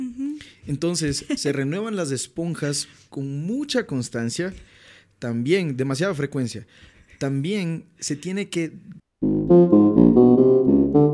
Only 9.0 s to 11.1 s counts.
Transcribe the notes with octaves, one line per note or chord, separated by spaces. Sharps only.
G#1
F3
G#2
A#1
B2
C3
C#2
D3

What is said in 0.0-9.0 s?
Uh -huh. Entonces, se renuevan las esponjas con mucha constancia, también, demasiada frecuencia. También se tiene que